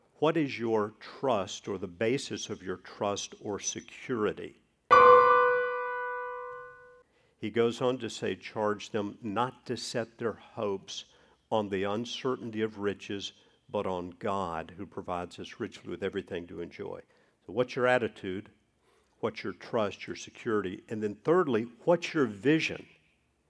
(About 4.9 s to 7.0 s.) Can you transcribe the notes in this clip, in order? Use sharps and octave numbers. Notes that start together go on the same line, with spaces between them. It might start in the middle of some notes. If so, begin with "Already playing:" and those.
B4 C6 D6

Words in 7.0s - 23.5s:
He goes on to say, charge them not to set their hopes on the uncertainty of riches, but on God who provides us richly with everything to enjoy. So, what's your attitude? What's your trust, your security? And then, thirdly, what's your vision?